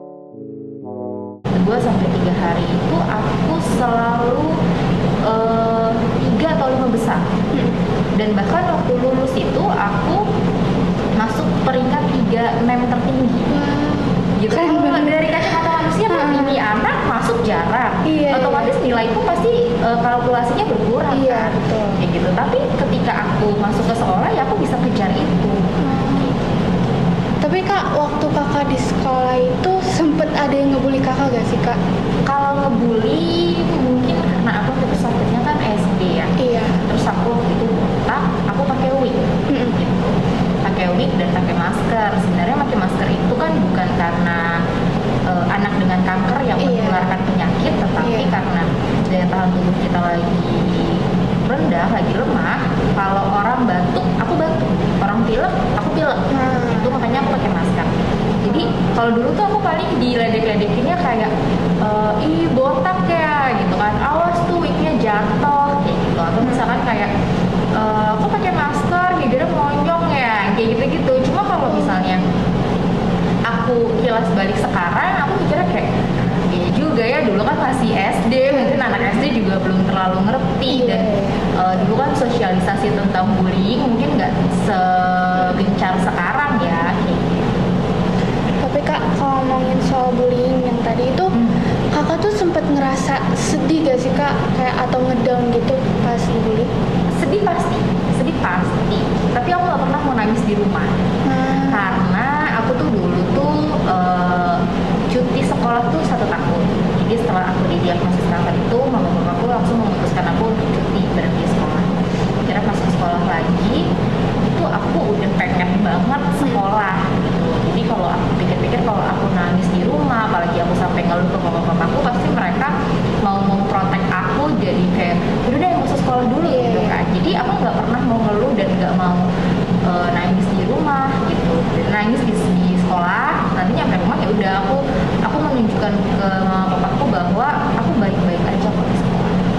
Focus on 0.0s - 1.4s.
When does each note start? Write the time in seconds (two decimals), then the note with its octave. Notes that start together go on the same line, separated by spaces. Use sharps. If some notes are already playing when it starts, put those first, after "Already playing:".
Already playing: D3 F#3
0.33 A2 C#3
0.82 G#2 B2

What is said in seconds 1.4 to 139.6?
2 sampai 3 hari itu aku selalu eh, tiga atau lima besar. Hmm. dan bahkan waktu lulus itu aku masuk peringkat tiga mem tertinggi. Gitu. Keren kalau banget. dari kacamata manusia Hmm. ini anak masuk jarang. Iya, otomatis nilai itu pasti eh, kalkulasinya berkurang Iya, kan. betul. kayak gitu. Tapi ketika aku masuk ke sekolah ya aku bisa kejar itu Tapi kak, waktu kakak di sekolah itu sempet ada yang ngebully kakak gak sih kak? kalau ngebully mungkin karena aku waktu sakitnya kan SD ya Iya. terus aku waktu itu botak aku pakai wig gitu pakai wig dan pakai masker sebenarnya pakai masker itu kan bukan karena eh, anak dengan kanker yang Iya. menularkan penyakit tetapi Iya. karena daya tahan tubuh kita lagi rendah lagi lemah kalau orang batuk aku batuk. Orang pilek aku pilek. Hmm. itu makanya aku pakai masker. Jadi kalau dulu tuh aku paling diledek-ledekinnya kayak eh, ih botak ya gitu kan. Awas tuh wignya jatuh kayak gitu. Atau misalkan kayak eh, kok pakai masker bibirnya monjong ya kayak gitu-gitu. Cuma kalau misalnya aku kilas balik sekarang aku mikirnya kayak juga ya dulu kan masih SD mungkin anak SD juga belum terlalu ngerti iya. dan uh, dulu kan sosialisasi tentang bullying mungkin nggak segencar sekarang ya. Gitu. Tapi kak kalau ngomongin soal bullying yang tadi itu hmm. kakak tuh sempet ngerasa sedih gak sih kak kayak atau ngedown gitu pas dibully? Sedih pasti, sedih pasti. Tapi aku gak pernah mau nangis di rumah hmm. karena aku tuh dulu tuh kalau aku nangis di rumah apalagi aku sampai ngeluh ke mama papaku pasti mereka mau memprotek aku jadi kayak udah deh usah sekolah dulu Iya, gitu kan jadi aku nggak pernah mau ngeluh dan nggak mau eh, nangis di rumah gitu dan nangis di, di sekolah nanti nyampe rumah ya udah aku aku menunjukkan ke mama papaku bahwa aku baik-baik aja kok di sekolah